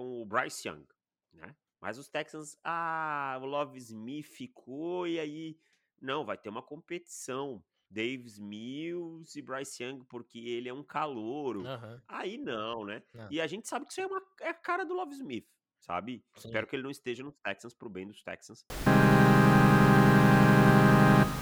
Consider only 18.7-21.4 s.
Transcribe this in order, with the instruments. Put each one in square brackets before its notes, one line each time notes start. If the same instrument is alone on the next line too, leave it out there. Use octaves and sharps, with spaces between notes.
[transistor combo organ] C3 D#3 G3 G#3